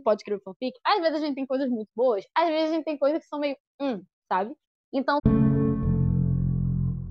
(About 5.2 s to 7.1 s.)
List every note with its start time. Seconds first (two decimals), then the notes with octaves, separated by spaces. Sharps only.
5.26 F#1 C#3 A3
5.83 F1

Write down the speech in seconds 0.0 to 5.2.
pode escrever fanfic, às vezes a gente tem coisas muito boas, às vezes a gente tem coisas que são meio, hum, sabe? Então